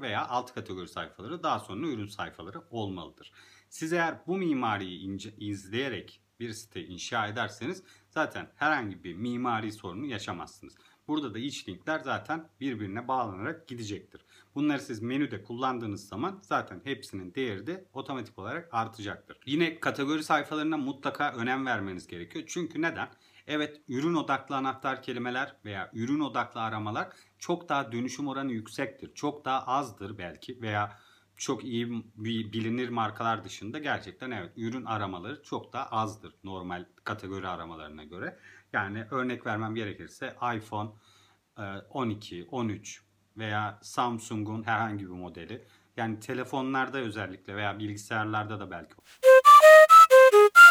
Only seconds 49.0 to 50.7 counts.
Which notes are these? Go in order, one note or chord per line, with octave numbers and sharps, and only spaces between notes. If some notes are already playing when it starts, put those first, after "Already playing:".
C5
D6
D#5
E6
C5
G#4
F6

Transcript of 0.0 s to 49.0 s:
veya alt kategori sayfaları daha sonra ürün sayfaları olmalıdır. Siz eğer bu mimariyi ince, izleyerek bir site inşa ederseniz zaten herhangi bir mimari sorunu yaşamazsınız. Burada da iç linkler zaten birbirine bağlanarak gidecektir. Bunları siz menüde kullandığınız zaman zaten hepsinin değeri de otomatik olarak artacaktır. Yine kategori sayfalarına mutlaka önem vermeniz gerekiyor. Çünkü neden? Evet ürün odaklı anahtar kelimeler veya ürün odaklı aramalar çok daha dönüşüm oranı yüksektir. Çok daha azdır belki veya çok iyi bilinir markalar dışında gerçekten evet ürün aramaları çok daha azdır normal kategori aramalarına göre. Yani örnek vermem gerekirse iPhone 12, e, 13 veya Samsung'un herhangi bir modeli. Yani telefonlarda özellikle veya bilgisayarlarda da belki